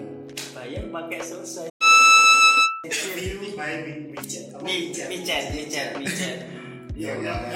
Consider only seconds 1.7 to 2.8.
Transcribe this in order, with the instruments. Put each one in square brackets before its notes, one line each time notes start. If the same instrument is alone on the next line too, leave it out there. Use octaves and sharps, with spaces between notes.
[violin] E6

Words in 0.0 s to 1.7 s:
Bayar pakai selesai.